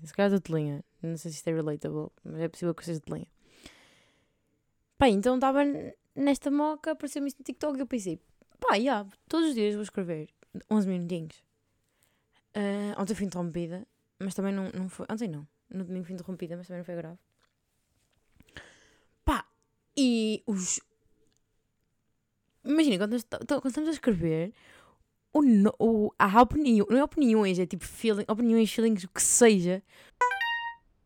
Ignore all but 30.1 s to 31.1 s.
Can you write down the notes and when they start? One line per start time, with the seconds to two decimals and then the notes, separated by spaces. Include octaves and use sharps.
30.21 B4
30.31 G5
30.41 A#5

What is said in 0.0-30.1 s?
Se calhar de linha. Não sei se isto é relatable, mas é possível que seja de linha. Pá, então estava nesta moca, apareceu-me isto no TikTok e eu pensei, pá, yeah, todos os dias vou escrever 11 minutinhos. Uh, ontem fui interrompida, mas também não, não foi. Ontem não. No domingo fui interrompida, mas também não foi grave. Pá, e os. Imagina, quando, quando estamos a escrever, o, o, há opinião, não é opiniões, é tipo feeling, opiniões, feelings, o que seja,